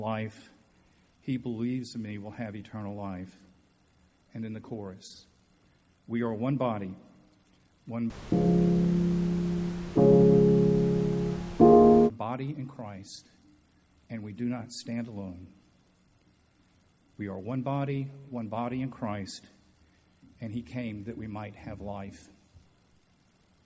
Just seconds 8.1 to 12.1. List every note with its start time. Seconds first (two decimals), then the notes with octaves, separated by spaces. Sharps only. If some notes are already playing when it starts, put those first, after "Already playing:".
8.32 C#2 C#3 F3
9.96 C#3 F3 G#3
11.60 D#2 D#3 A#3 F4 G#4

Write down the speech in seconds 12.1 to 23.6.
body in Christ, and we do not stand alone. We are one body, one body in Christ, and He came that we might have life.